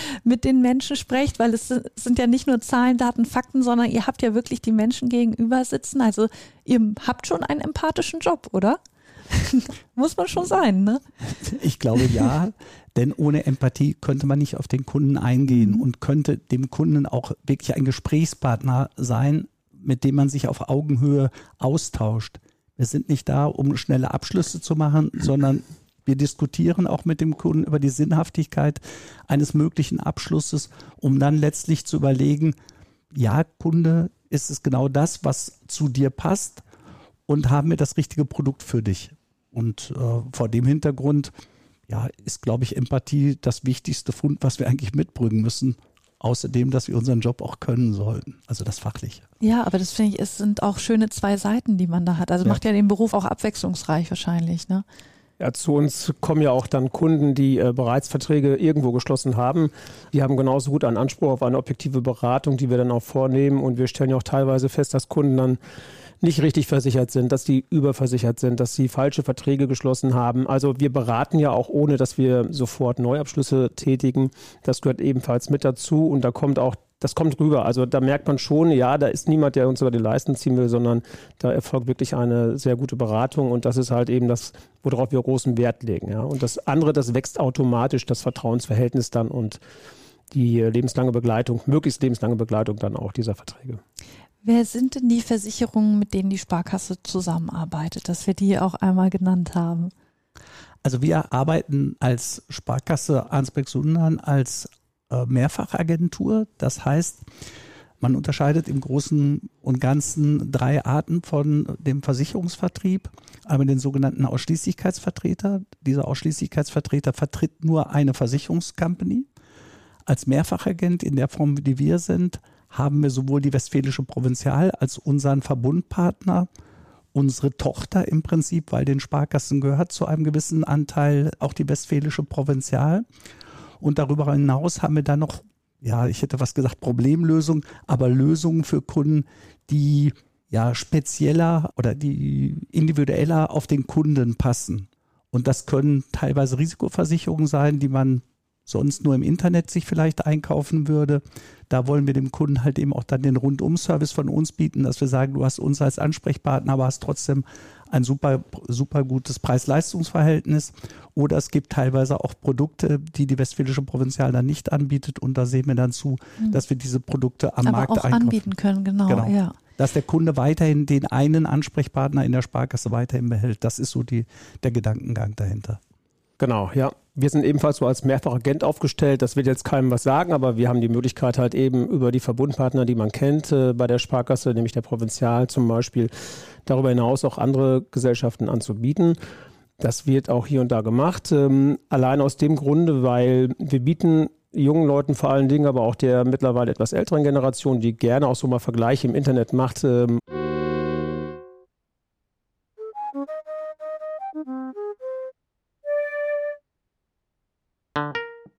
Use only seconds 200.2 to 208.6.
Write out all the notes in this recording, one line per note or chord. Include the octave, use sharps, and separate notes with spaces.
D#2 F#4 C5
A4
G#5
C#4
D#5
D#5
D#5
D#5
G5
D#4
C4
G#4
C5
D5
D3
A#4